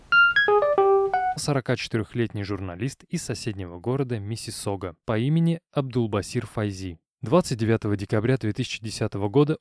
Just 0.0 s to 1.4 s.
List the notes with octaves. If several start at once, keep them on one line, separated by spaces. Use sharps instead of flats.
F6
G#6
G#4
D5
G4
F#5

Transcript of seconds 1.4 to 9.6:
44-летний журналист из соседнего города Миссисога по имени Абдулбасир Файзи. 29 декабря 2010 года